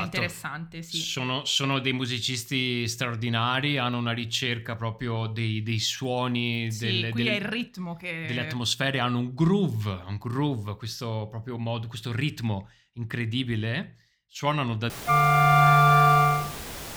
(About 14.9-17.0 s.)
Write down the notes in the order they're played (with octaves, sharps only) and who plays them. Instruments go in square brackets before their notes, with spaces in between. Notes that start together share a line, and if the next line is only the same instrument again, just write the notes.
[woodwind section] D3 F5 D6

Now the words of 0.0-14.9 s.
È interessante, sì. Sono, sono, dei musicisti straordinari, hanno una ricerca proprio dei, dei suoni, sì, delle, qui delle, è il ritmo che... delle atmosfere, hanno un groove, un groove, questo proprio modo, questo ritmo incredibile suonano da